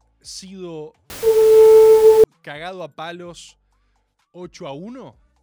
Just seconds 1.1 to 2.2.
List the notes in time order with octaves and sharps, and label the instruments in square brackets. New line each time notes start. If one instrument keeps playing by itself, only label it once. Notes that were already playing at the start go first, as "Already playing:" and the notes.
[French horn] A4